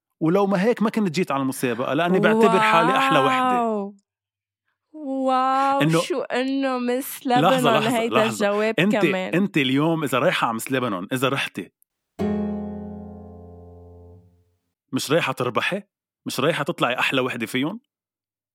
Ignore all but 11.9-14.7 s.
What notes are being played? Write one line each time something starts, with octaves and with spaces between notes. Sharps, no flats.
F2 G#3 F#4